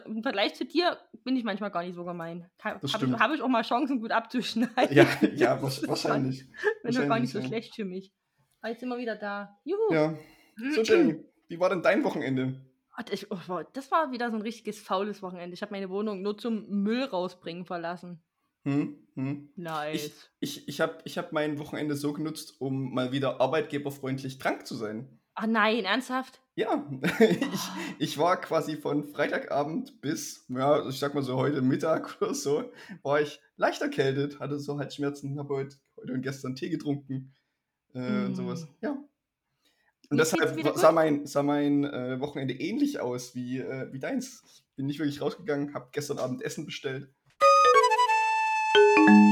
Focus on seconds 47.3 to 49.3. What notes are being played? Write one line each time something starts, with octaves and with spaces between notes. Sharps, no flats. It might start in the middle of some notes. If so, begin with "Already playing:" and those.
C#5 D#6
B4
A4 C#6
B5
A5
B5
A5
G#4
D#4
G#3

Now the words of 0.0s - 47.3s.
ich, im Vergleich zu dir, bin ich manchmal gar nicht so gemein. Habe hab, ich auch mal Chancen, gut abzuschneiden. ja, ja wahrsch- wahrscheinlich. Bin doch gar nicht so ja. schlecht für mich. Aber jetzt sind wir wieder da. Juhu! Ja. So, Jenny, wie war denn dein Wochenende? Ich, oh, wow, das war wieder so ein richtiges faules Wochenende. Ich habe meine Wohnung nur zum Müll rausbringen verlassen. Hm? Hm? Nice. Ich, ich habe ich hab mein Wochenende so genutzt, um mal wieder arbeitgeberfreundlich krank zu sein. Ach nein, ernsthaft? Ja, ich, ich war quasi von Freitagabend bis, ja, ich sag mal so heute Mittag oder so, war ich leicht erkältet, hatte so Halsschmerzen, habe heute, heute und gestern Tee getrunken äh, und Mm. sowas. Ja. Und Mir deshalb sah mein, sah mein äh, Wochenende ähnlich aus wie, äh, wie deins. Ich bin nicht wirklich rausgegangen, habe gestern Abend Essen bestellt.